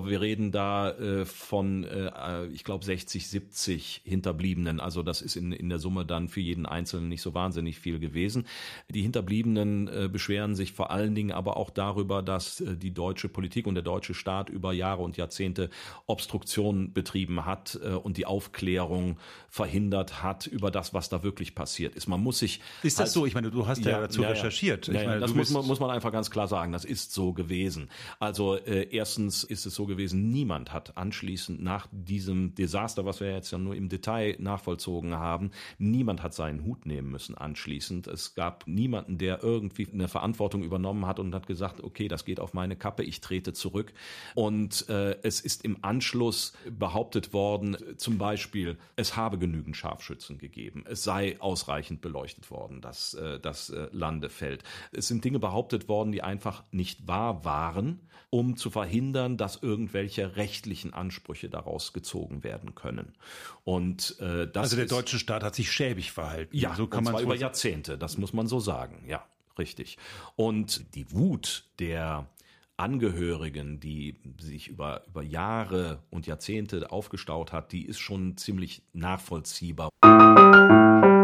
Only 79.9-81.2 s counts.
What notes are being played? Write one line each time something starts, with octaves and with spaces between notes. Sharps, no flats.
A2 D#6
D#6
G3 D#6
F6
A2
G3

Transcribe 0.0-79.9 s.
Aber wir reden da äh, von, äh, ich glaube, 60, 70 Hinterbliebenen. Also das ist in, in der Summe dann für jeden Einzelnen nicht so wahnsinnig viel gewesen. Die Hinterbliebenen äh, beschweren sich vor allen Dingen aber auch darüber, dass äh, die deutsche Politik und der deutsche Staat über Jahre und Jahrzehnte Obstruktion betrieben hat äh, und die Aufklärung verhindert hat über das, was da wirklich passiert ist. Man muss sich ist das halt, so? Ich meine, du hast ja, ja dazu ja, recherchiert. Ja, meine, das muss man, muss man einfach ganz klar sagen. Das ist so gewesen. Also äh, erstens ist es so gewesen, niemand hat anschließend nach diesem Desaster, was wir jetzt ja nur im Detail nachvollzogen haben, niemand hat seinen Hut nehmen müssen anschließend. Es gab niemanden, der irgendwie eine Verantwortung übernommen hat und hat gesagt, okay, das geht auf meine Kappe, ich trete zurück. Und äh, es ist im Anschluss behauptet worden, zum Beispiel, es habe genügend Scharfschützen gegeben, es sei ausreichend beleuchtet worden, dass äh, das äh, Landefeld. Es sind Dinge behauptet worden, die einfach nicht wahr waren, um zu verhindern, dass irgendwelche rechtlichen Ansprüche daraus gezogen werden können. Und äh, das also der deutsche Staat hat sich schäbig verhalten. Ja, so kann man über Jahrzehnte. Das muss man so sagen. Ja. Richtig. Und die Wut der Angehörigen, die sich über, über Jahre und Jahrzehnte aufgestaut hat, die ist schon ziemlich nachvollziehbar,